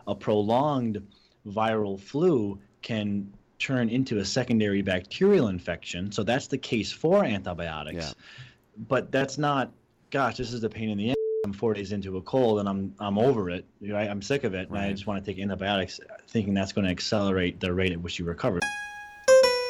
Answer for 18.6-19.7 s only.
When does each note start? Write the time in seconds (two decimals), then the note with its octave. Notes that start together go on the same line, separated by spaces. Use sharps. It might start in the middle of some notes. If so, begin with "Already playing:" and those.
18.62 G#5
19.28 C5
19.43 B4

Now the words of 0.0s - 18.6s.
a prolonged viral flu can turn into a secondary bacterial infection. So that's the case for antibiotics. Yeah. But that's not. Gosh, this is a pain in the. I'm four days into a cold and I'm I'm over it. Right? I'm sick of it, and I just want to take antibiotics, thinking that's going to accelerate the rate at which you recover.